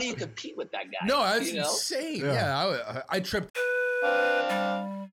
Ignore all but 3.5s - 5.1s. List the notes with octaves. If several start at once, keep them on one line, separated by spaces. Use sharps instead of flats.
B4
C4 D4 F5
G3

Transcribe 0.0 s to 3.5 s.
do you compete with that guy? No, that's you know? insane. Yeah. Yeah, I, I tripped